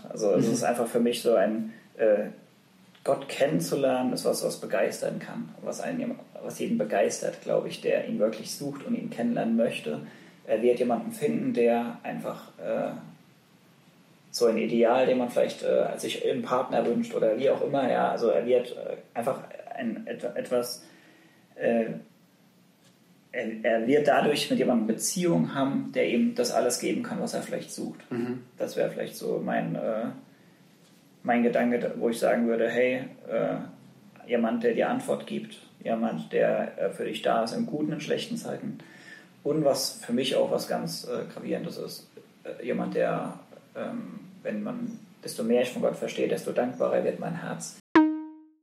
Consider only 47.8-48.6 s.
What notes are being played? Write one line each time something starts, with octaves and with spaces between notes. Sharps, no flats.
D#4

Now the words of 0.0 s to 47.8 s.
Also es mhm. ist einfach für mich so ein äh, Gott kennenzulernen, ist was, was begeistern kann, was einen, was jeden begeistert, glaube ich, der ihn wirklich sucht und ihn kennenlernen möchte. Er wird jemanden finden, der einfach äh, so ein Ideal, den man vielleicht äh, sich im Partner wünscht oder wie auch immer. Ja, also er wird äh, einfach ein, etwas, äh, er, er, wird dadurch mit jemandem Beziehung haben, der ihm das alles geben kann, was er vielleicht sucht. Mhm. Das wäre vielleicht so mein, äh, mein Gedanke, wo ich sagen würde, hey, äh, jemand, der dir Antwort gibt, jemand, der äh, für dich da ist in guten und schlechten Zeiten. Und was für mich auch was ganz gravierendes ist, jemand, der ähm, wenn man, desto mehr ich von Gott verstehe, desto dankbarer wird mein Herz.